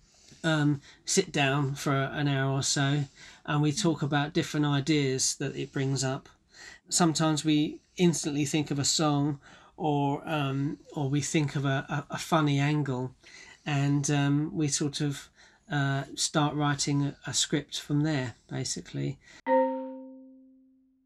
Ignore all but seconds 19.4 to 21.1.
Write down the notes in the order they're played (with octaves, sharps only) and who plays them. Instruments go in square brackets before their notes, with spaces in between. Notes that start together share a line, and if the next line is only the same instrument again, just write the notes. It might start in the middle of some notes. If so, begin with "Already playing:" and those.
[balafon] C4 C5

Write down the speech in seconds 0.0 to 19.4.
um, sit down for an hour or so and we talk about different ideas that it brings up. Sometimes we instantly think of a song or um, or we think of a, a, a funny angle and um, we sort of uh, start writing a, a, script from there basically.